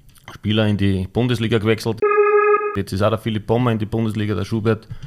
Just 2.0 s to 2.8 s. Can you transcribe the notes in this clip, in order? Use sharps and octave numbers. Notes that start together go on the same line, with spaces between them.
G#4